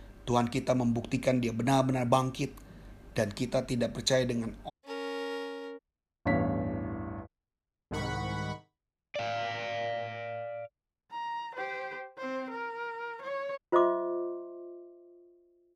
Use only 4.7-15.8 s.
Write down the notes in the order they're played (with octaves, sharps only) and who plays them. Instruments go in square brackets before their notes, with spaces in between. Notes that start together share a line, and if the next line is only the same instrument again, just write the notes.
[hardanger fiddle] C#4 A#4
[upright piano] A1 E2 G2 C#5 F5 B6
[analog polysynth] C2 G#2 D#3 F#5 B5 C#6
[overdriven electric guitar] D5 F5
[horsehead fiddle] A#5
G4 C5
C4 C5
A#4
C#5
[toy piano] F4 C5 D#5 E5 C6 D6